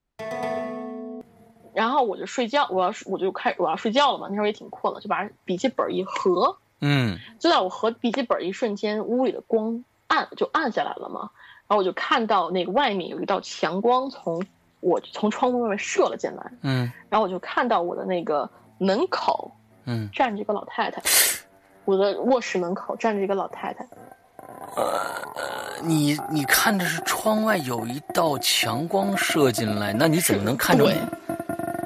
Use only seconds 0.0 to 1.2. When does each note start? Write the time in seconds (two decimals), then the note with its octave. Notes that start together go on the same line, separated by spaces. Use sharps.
0.19 A3
0.31 B3
0.43 A3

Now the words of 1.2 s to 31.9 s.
然后我就睡觉，我要我就开我要睡觉了嘛，那时候也挺困了，就把笔记本一合，嗯，就在我合笔记本一瞬间，屋里的光暗就暗下来了嘛。然后我就看到那个外面有一道强光从我从窗户外面射了进来，嗯，然后我就看到我的那个门口，嗯，站着一个老太太，我的卧室门口站着一个老太太。呃，你你看的是窗外有一道强光射进来，那你怎么能看着？